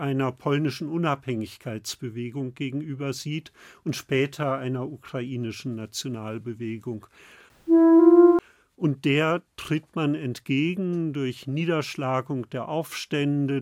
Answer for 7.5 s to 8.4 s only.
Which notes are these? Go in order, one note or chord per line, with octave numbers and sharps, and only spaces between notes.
E4
F4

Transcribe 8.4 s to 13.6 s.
Und der tritt man entgegen durch Niederschlagung der Aufstände,